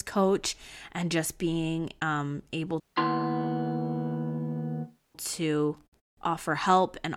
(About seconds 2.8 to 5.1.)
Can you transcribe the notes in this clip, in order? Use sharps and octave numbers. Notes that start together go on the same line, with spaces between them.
D#2 B3 E4 C6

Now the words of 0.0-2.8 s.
coach, and just being um, able